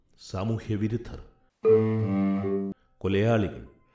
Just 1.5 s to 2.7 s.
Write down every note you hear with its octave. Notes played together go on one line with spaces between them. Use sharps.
A2 A4
G2
G4